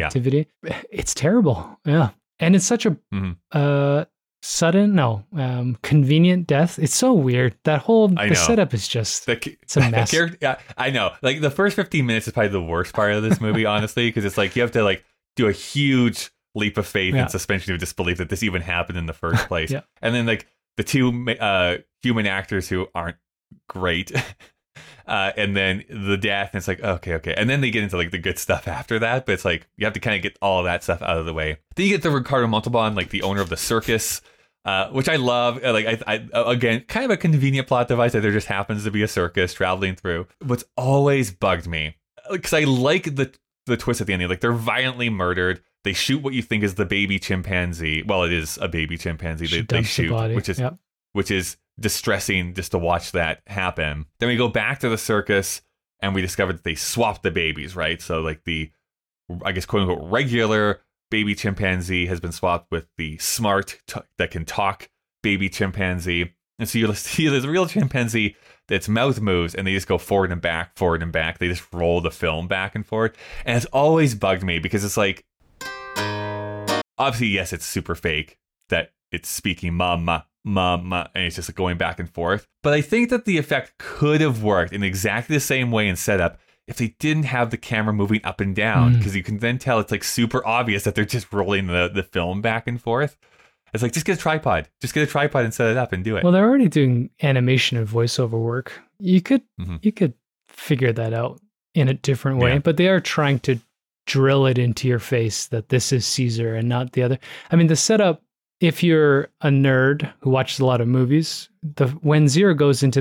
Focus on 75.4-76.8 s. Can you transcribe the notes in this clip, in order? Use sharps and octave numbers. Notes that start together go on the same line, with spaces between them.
G4 C5
G#2 D#4 B4
A#3 D4 D#4 F4 F#4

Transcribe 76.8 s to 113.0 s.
obviously, yes, it's super fake that it's speaking mama, mama, and it's just going back and forth. But I think that the effect could have worked in exactly the same way and setup if they didn't have the camera moving up and down Mm. because you can then tell it's like super obvious that they're just rolling the, the film back and forth. It's like just get a tripod, just get a tripod and set it up and do it. Well, they're already doing animation and voiceover work. You could Mhm. you could figure that out in a different way, Yeah. but they are trying to drill it into your face that this is Caesar and not the other. I mean, the setup. If you're a nerd who watches a lot of movies, the when Zira goes into